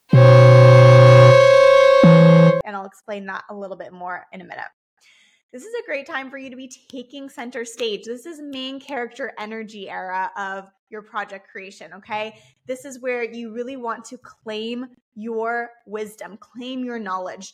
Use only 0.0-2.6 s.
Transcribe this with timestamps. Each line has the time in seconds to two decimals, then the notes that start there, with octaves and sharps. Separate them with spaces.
0.13 B2 C5 C#5
2.03 E3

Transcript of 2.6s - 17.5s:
And I'll explain that a little bit more in a minute. This is a great time for you to be taking center stage. This is main character energy era of your project creation, okay? This is where you really want to claim your wisdom, claim your knowledge.